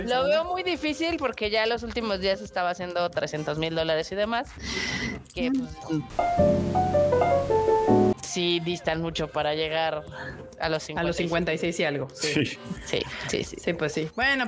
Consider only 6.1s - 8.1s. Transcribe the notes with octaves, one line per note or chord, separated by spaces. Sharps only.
F5
F#1 F2 F3 G#3 D5
F#5
D5
B4
F5
C#5
A4
A4
A2 G#3 B3 D4 F#4